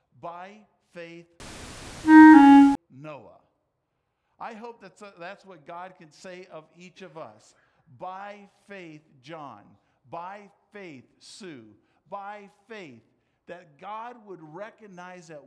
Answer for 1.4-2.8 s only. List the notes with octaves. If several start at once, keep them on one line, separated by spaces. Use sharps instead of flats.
D#4
C#4